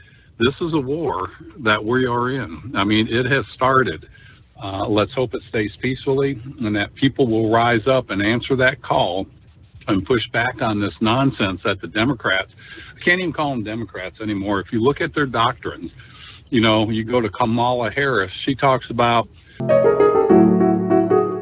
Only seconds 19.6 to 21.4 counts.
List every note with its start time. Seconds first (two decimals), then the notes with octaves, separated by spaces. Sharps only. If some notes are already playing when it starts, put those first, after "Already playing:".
Already playing: C3 F3 A3
19.69 C#5 D#5
19.84 G#4 A#4
20.00 G#4 A#4
20.14 G4 A4
20.29 A2 F#3 A3 E4 F#4
20.60 E4 F#4
20.90 E4 F#4
21.10 F#4 G#4